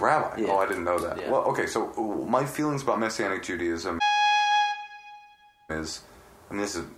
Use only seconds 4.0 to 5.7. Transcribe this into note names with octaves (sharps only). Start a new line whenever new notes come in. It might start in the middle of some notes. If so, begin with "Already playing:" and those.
Already playing: G#5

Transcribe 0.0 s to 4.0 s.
rabbi. Yeah. Oh, I didn't know that. Yeah. Well, okay. So my feelings about Messianic Judaism